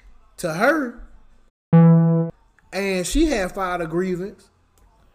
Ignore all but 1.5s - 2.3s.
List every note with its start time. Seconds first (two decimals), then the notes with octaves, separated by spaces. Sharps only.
1.73 E3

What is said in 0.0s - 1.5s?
to her,